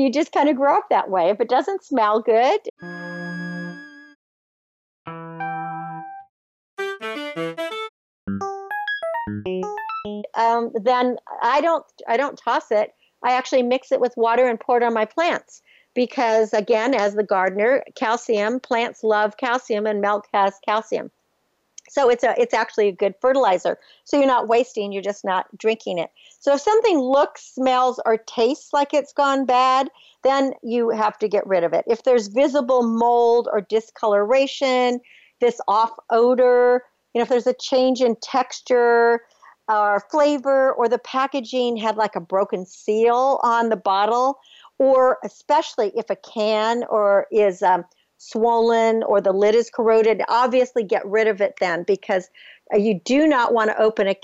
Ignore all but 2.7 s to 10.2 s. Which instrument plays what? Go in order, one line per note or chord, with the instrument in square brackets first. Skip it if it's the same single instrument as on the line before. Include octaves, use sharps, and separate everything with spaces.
[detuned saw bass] F3 [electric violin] D4 G#6
[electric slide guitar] E3
[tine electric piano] G5
[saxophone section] G4
A3
D4
E3
E4
A4
[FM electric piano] G2
G4
G#5
G#6
E5
A#5
G#2
F#3
G#4
A5
E6
G#3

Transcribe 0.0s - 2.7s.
you just kind of grow up that way. If it doesn't smell good,